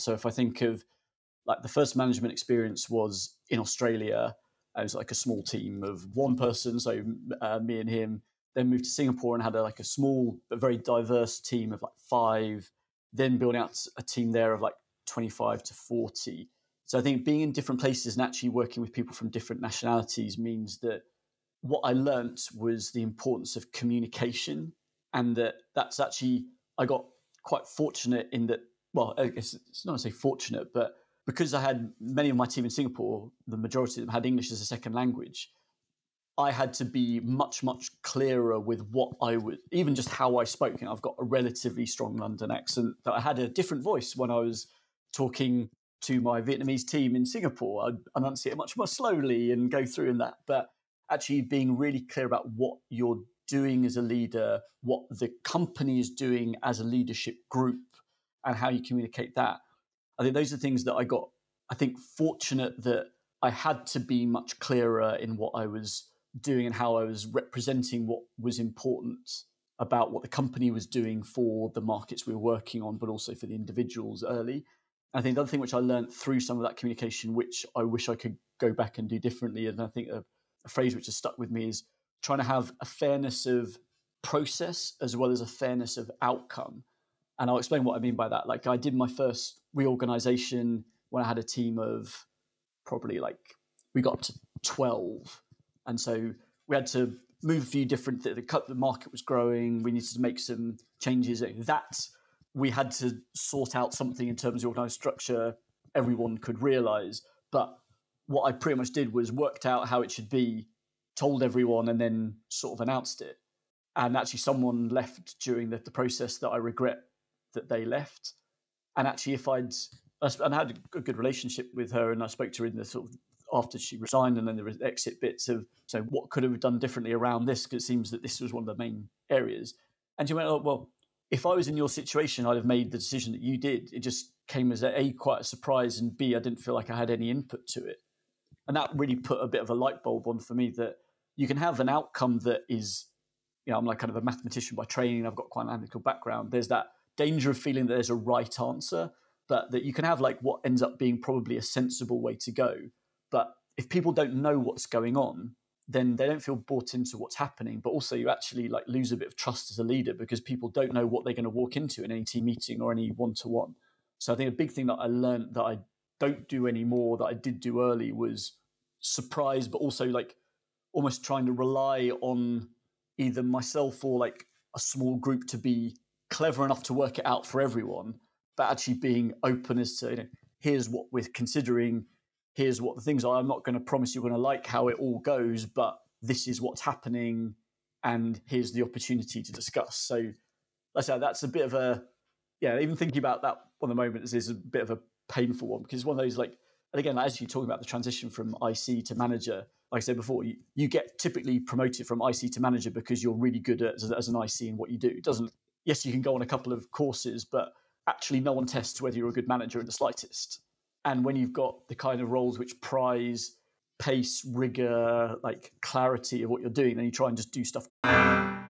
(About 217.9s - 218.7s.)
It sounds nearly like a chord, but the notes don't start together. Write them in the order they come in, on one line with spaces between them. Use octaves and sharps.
B2 F2 G3